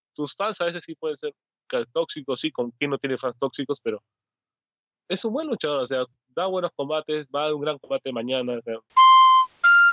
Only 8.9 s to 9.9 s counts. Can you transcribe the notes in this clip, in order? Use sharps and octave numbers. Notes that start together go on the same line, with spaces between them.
C6
F6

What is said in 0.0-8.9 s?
sus fans a veces sí pueden ser tóxicos, sí, con quien no tiene fans tóxicos, pero es un buen luchador, o sea, da buenos combates, va a un gran combate mañana,